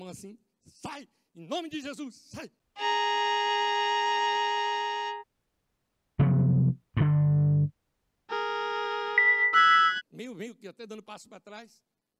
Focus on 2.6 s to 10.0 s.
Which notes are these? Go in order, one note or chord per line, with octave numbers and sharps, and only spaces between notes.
G#4 A#5
C3 F3 F#3 B3
G2 D3
G#4 A#4
B6
E6 F#6 G#6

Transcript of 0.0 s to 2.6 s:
mão assim, sai, em nome de Jesus, sai.